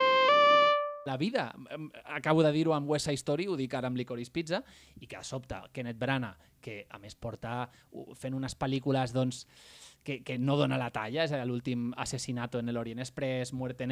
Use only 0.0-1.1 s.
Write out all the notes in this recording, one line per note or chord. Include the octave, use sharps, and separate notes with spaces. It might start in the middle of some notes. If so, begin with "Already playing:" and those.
Already playing: C5
D5